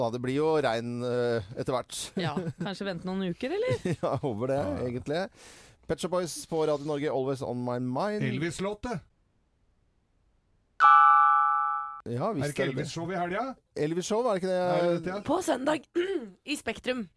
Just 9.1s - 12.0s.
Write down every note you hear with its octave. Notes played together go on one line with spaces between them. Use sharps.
G#5 D6 E6 F#6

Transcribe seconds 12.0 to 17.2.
Ja, Er det ikke det det. Elvis-show i helga? Elvis-show, er det ikke det? Er det ja? På søndag i Spektrum.